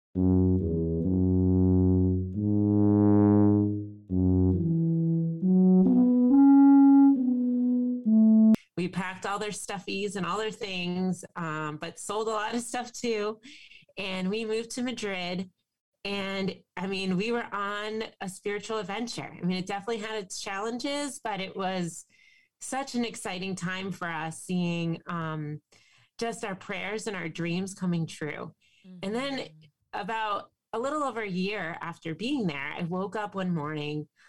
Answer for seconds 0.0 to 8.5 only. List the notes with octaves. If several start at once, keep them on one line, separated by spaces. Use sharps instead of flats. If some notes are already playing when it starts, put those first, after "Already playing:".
F#2
E2
F#2
G#2
F#2
E3
F#3
B3
C#4
B3
A3